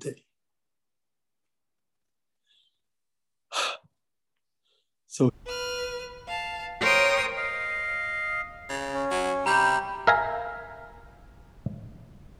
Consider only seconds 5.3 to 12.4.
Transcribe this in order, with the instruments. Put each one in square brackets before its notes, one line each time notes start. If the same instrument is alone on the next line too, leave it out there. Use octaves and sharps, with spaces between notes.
[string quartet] B4 F6
F5 A5
A#4 C5 C#5 G5 C6 D#6
[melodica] D#5 F5
[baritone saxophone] C#3
[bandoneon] C#4
[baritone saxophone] F#3
[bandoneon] C3 G5 [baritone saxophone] G3 [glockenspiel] A#5 B5 G6
[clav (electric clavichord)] A#4 E5 F5 G#5 A#5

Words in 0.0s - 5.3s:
day. So